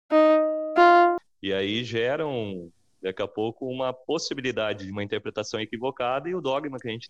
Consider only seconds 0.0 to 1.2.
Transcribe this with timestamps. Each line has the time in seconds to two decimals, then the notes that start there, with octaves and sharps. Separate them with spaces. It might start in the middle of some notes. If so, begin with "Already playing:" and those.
0.12 D#4
0.77 F4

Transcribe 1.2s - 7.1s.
e aí geram, daqui a pouco, uma possibilidade de uma interpretação equivocada e o dogma que a gente